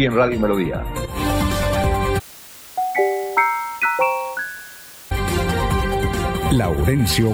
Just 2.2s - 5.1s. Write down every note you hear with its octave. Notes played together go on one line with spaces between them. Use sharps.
F#5
G4 D5 F#5 G#5 B6 C#7
A#5 E6 G6 C7 C#7
A#5 E6 F#6 B6 D#7
C5 G5 A#5 C#6 D7 E7
F#6 G#6